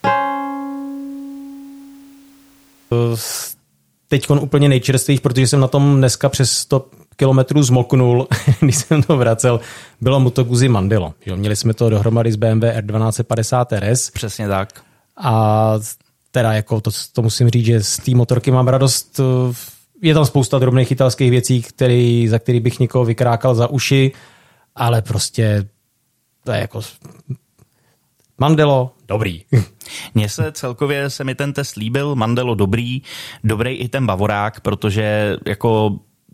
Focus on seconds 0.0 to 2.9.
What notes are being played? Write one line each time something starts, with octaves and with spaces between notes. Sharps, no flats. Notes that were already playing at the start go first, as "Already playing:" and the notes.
C#4 C5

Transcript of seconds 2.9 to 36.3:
uh, teď úplně nejčerstvější, protože jsem na tom dneska přes 100 kilometrů zmoknul, když jsem to vracel, bylo Moto Guzzi Mandelo. Jo, měli jsme to dohromady s BMW R1250 RS. Přesně tak. A teda jako to, to musím říct, že z té motorky mám radost. Je tam spousta drobných italských věcí, který, za který bych někoho vykrákal za uši, ale prostě to je jako Mandelo, dobrý. Mně se celkově se mi ten test líbil, Mandelo dobrý, dobrý i ten Bavorák, protože jako